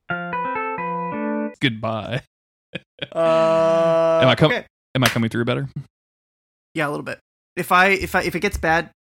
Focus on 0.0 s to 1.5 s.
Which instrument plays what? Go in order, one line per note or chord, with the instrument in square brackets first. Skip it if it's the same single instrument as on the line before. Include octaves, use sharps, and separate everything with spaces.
[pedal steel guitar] F3 F5
B4
C4
A4
F3 B4
A3 D4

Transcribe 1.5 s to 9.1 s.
Goodbye. Uh, Am I com- okay. Am I coming through better? Yeah, a little bit. If I if I if it gets bad,